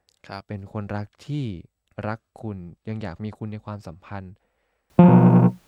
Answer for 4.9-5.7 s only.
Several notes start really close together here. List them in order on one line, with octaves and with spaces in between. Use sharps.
F3 F#3 B2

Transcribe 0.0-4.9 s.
ครับเป็นคนรักที่รักคุณยังอยากมีคุณในความสัมพันธ์